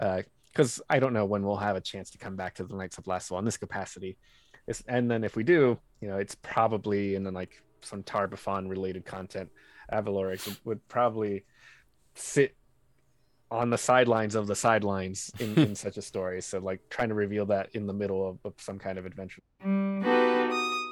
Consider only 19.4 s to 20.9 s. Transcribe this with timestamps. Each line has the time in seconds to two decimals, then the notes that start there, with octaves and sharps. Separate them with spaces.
19.62 G3
20.02 B3 D#4 F#4 G4 A4 B4
20.51 D#6